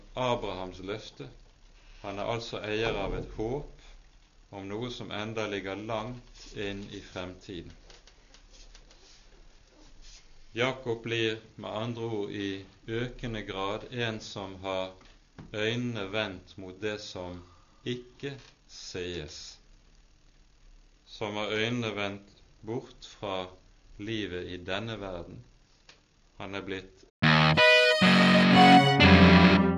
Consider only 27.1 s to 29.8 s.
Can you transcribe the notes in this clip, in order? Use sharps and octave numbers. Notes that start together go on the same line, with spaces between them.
D#2
B4 D#5
F#3 A#3
C#3 F#5
F2 F#3 G3 D4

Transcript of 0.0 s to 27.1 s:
Abrahams løfte. Han er altså eier av et håp om noe som enda ligger langt inn i fremtiden. Jakob blir med andre ord i økende grad en som har øynene vendt mot det som ikke sees, som har øynene vendt bort fra livet i denne verden. Han er blitt